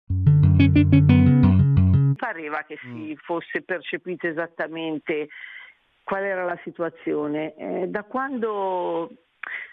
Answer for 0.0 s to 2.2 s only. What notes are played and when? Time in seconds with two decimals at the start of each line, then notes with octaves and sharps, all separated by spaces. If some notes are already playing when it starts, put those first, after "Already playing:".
0.10 F#2
0.26 D3
0.43 F#2
0.59 D3 C#4
0.76 F#2 D4
0.92 D3 C#4
1.09 F#2 B3
1.26 C#3
1.43 F#2
1.59 C#3
1.76 F#2
1.93 C#3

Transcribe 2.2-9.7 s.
pareva che si mm. fosse percepito esattamente qual era la situazione. Eh, da, quando,